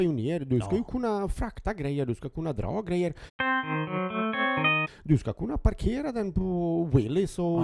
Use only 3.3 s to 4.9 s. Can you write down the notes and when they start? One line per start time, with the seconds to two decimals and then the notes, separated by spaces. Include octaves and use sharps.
3.40 C4 C5
3.63 D#3
3.87 F#3
4.10 A3
4.33 C4 C#5
4.57 D#3
4.64 D#5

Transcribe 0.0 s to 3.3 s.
ju ner. Du ska Ja. ju kunna frakta grejer, du ska kunna dra grejer.